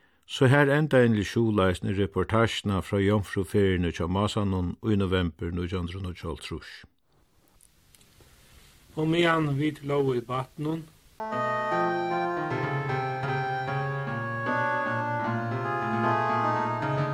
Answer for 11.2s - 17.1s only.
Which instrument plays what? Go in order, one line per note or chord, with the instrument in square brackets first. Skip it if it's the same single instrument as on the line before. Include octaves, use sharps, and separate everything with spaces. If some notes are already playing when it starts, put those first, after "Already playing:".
Already playing: [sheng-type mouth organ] A3
[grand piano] B2 [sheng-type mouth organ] D#5
[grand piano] F3 [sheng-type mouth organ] G5
[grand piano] F3 [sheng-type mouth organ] F4
[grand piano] D#3
[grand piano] C3 [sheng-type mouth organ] A4
[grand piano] C#3
[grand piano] C3 [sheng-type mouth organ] G5
[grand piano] C#3
[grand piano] C3 [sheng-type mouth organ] G5
[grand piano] C#3 [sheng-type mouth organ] C#5
[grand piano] A#2 [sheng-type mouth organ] C#5
[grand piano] B2 [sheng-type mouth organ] D4
[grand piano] A#2 [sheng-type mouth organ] D4
[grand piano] A2
[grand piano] A#2 [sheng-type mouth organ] F4
[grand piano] C3
[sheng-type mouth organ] G#4
[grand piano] A2
A#2
[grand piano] B2 [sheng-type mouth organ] A3
[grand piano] A#2
[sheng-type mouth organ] D#4
[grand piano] A#2
[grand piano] C#3 [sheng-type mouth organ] D#4
[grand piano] D3